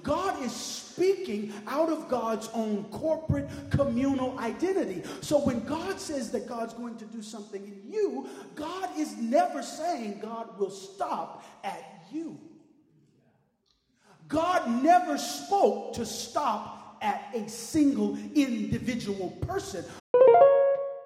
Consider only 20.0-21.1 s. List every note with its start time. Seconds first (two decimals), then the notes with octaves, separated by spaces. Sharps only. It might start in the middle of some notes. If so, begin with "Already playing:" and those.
20.14 B4
20.21 C5
20.28 A#4
20.34 F5
20.41 C#5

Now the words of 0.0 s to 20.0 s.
God is speaking out of God's own corporate communal identity. So when God says that God's going to do something in you, God is never saying God will stop at you. God never spoke to stop at a single individual person.